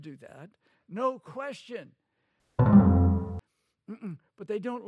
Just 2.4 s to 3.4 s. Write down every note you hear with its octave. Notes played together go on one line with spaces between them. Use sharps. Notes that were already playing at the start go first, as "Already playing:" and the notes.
B2
G#2
G3
F2